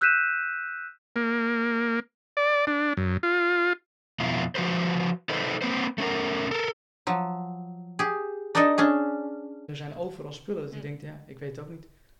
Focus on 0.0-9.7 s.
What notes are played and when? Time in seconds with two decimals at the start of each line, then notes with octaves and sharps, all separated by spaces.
0.01 E6 F#6 G6 B6 D#7 E7
1.16 A#3
2.37 D5
2.67 D4
2.97 F#2
3.23 F4
4.20 F2 B2 E4 F4
4.55 F3 F#4 B4 C5
5.29 D#4 A4 B4 C5 D#5
5.62 A#3 C4 B4 C5
5.98 A3 C#4 A#4
6.51 A4 A#4
7.07 F3 F#3
7.99 G4 G#4
8.55 D4 D#4 A4 D5 D#5
8.78 C#4 D4 G#4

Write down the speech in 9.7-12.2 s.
er zijn overal spullen... dat hij Mm. denkt, ja, ik weet het ook niet.